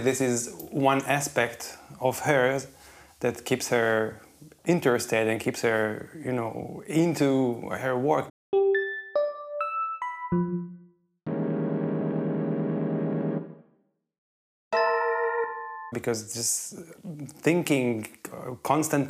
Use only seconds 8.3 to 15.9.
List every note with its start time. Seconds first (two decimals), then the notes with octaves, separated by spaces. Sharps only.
8.53 G4
8.75 A6
9.16 D5
9.61 E6
10.02 B5
10.32 F3
11.27 D#3 E3 G3 G#3 A#3 C#4
14.73 A#4 E5 A5 C6 A6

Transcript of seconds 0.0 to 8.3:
this is one aspect of hers that keeps her interested and keeps her, you know, into her work